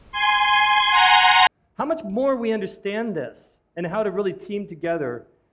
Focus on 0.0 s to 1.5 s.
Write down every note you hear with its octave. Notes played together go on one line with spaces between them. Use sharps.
G#5 C6
F#5 A#5